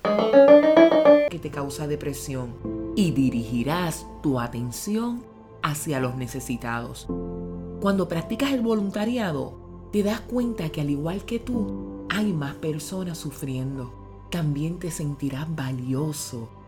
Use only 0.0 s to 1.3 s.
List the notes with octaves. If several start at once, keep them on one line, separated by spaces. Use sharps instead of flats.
G#3
A3
C#4
D4
D#4
E4
D#4
D4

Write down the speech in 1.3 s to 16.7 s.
que te causa depresión y dirigirás tu atención hacia los necesitados. Cuando practicas el voluntariado, te das cuenta que al igual que tú, hay más personas sufriendo. También te sentirás valioso